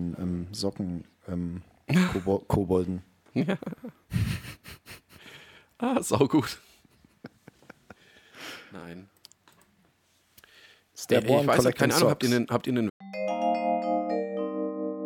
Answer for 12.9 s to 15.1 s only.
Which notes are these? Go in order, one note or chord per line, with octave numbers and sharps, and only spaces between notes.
G3
C5 D#5
A#3 D#4 F5 G#5
F5 G#5
G3 C5 D#5
A#3 D#4 C5 D#5
G3 A#4 D5
C4 D#4